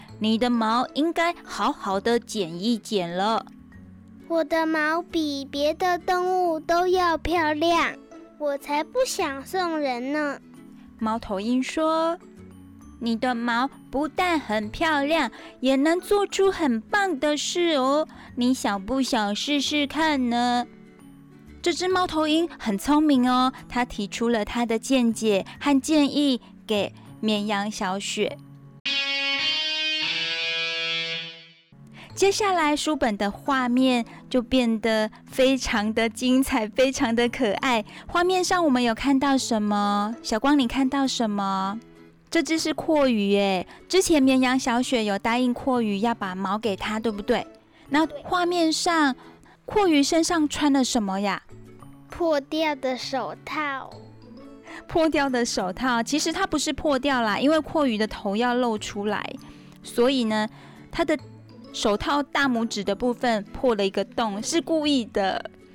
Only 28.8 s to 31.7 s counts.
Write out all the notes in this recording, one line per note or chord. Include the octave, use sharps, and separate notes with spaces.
C#4
D#4
E3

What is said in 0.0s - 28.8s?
你的毛应该好好的剪一剪了。我的毛比别的动物都要漂亮，我才不想送人呢。”猫头鹰说。你的毛不但很漂亮，也能做出很棒的事哦。你想不想试试看呢？这只猫头鹰很聪明哦，它提出了它的见解和建议给绵羊小雪。